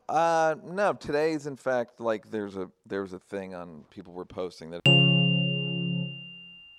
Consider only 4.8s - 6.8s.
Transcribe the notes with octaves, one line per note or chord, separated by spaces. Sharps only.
C#3 F3 F7